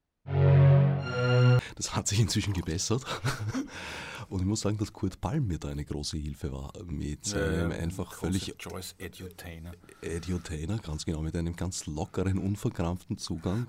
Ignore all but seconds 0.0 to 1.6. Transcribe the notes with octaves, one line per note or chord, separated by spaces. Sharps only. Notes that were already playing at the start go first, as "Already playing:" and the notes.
F#2 C#3
B2 F6